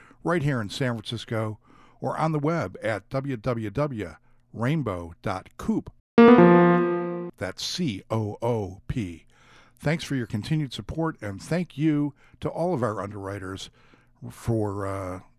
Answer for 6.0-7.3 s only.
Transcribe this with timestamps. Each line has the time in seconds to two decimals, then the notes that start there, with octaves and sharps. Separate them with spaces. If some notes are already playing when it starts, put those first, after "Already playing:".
6.18 A#3
6.28 B3
6.38 F3